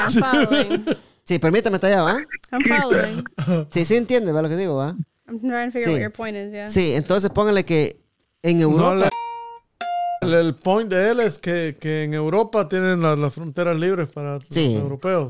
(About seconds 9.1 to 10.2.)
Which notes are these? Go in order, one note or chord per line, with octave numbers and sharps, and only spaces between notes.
A#4
F5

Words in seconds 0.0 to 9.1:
I'm following. Sí, permítame estar allá, ¿va? I'm following. Sí, sí entiende, ¿va? Lo que digo, ¿va? I'm trying to figure Sí. out what your point is, yeah. Sí, entonces póngale que en No, Europa...